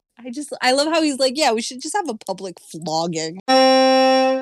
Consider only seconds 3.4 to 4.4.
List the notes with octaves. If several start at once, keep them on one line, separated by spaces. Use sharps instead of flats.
C4